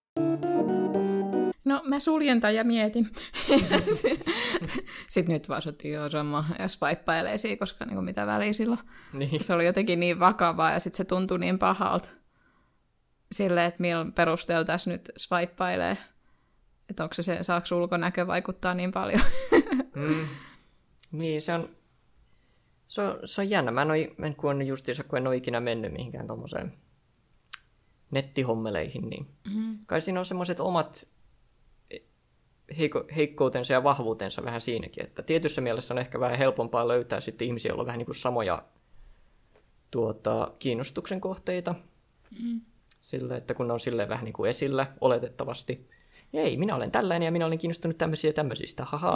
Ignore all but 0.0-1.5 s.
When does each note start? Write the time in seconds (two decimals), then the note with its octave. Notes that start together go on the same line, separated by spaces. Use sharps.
0.17 D3 E4
0.43 F4
0.55 G3 A#3 D#4
0.69 F#4
0.94 G3 G4
1.32 B3 D#4 F#4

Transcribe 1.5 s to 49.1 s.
No mä suljen tämän ja mietin. sitten nyt vaan sotti jo sama ja swipeilee koska niin kuin mitä väliä silloin. Niin. Se oli jotenkin niin vakavaa ja sitten se tuntui niin pahalta silleen, että millä perusteella tässä nyt swipeilee. Että onko se, se saako ulkonäkö vaikuttaa niin paljon. mm. Niin, se on, se on, se on jännä. Mä en ole, kun, on justiinsa, kun en ole ikinä mennyt mihinkään tuommoiseen nettihommeleihin, niin mm. kai siinä on semmoiset omat heikko, heikkoutensa ja vahvuutensa vähän siinäkin, että tietyssä mielessä on ehkä vähän helpompaa löytää sitten ihmisiä, joilla on vähän niin kuin samoja tuota, kiinnostuksen kohteita. Mm. Sille, että kun ne on silleen vähän niin kuin esillä oletettavasti. Ei, minä olen tällainen ja minä olen kiinnostunut tämmöisiä ja tämmöisistä, haha.